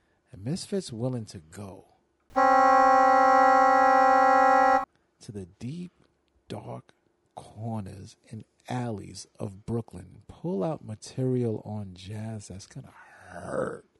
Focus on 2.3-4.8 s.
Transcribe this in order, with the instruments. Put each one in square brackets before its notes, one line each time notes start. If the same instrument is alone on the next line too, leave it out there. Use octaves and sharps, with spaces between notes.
[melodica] C4 C#4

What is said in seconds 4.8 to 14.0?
to the deep, dark corners and alleys of Brooklyn, pull out material on Jazz that's going to hurt.